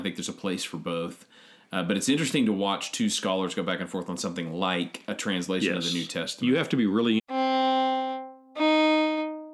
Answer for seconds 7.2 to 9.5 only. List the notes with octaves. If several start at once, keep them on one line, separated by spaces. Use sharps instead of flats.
C4
D#4